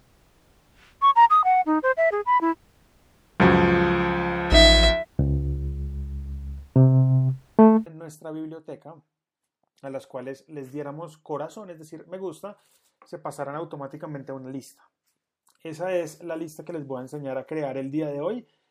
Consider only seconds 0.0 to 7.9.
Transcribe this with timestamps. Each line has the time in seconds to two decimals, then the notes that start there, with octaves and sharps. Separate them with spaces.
1.02 C#6
1.16 A#5
1.30 D#6
1.44 F#5
1.66 D#4
1.83 C5
1.97 E5
2.12 G#4
2.26 B5
2.41 E4
3.40 C#2 F#2 F3
4.52 A1 D#4 E5
5.19 C#2
6.76 C3
7.59 A3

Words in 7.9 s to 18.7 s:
en nuestra biblioteca, a las cuales les diéramos corazón, es decir, me gusta, se pasaran automáticamente a una lista. Esa es la lista que les voy a enseñar a crear el día de hoy